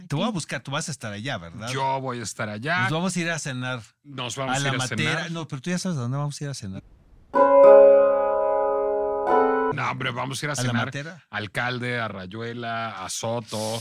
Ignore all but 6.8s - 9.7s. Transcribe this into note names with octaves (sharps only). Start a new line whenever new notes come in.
C#4 B4 C5
G#3
C4 A4 B4 F#5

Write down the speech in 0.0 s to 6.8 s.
Te voy a buscar, tú vas a estar allá, ¿verdad? Yo voy a estar allá. Nos vamos a ir a cenar. Nos vamos a a la ir a matera. cenar. No, pero tú ya sabes a dónde vamos a ir a cenar.